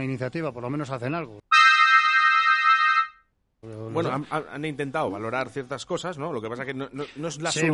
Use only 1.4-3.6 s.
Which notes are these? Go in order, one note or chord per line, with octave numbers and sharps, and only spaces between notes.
D#6 E6 G6 A#6 C7